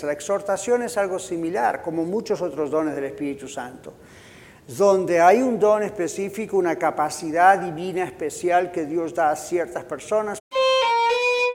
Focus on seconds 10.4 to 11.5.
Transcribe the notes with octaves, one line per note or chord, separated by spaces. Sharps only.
C5
A#4
B4